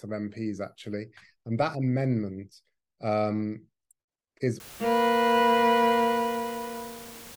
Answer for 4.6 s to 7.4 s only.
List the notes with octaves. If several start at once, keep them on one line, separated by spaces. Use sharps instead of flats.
A#3 B4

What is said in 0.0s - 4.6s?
of MPs actually. And that amendment um, is